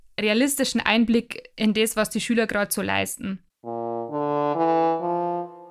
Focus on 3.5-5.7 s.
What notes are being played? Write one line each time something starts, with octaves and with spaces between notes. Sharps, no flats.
A#2
D3
E3
F3